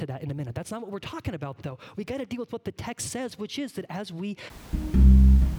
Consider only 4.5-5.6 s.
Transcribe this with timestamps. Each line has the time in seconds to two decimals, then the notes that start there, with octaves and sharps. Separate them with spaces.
4.73 D#4
4.94 C2
5.42 D#3